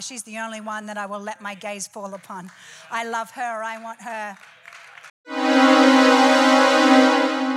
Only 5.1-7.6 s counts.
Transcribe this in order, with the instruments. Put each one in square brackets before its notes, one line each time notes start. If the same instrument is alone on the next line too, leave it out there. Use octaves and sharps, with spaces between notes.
[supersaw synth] C4 C#4 D#4 B4